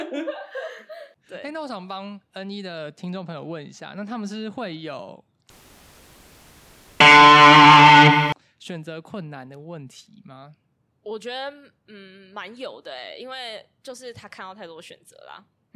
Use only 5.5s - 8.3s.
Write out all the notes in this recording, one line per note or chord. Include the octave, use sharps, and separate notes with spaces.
D3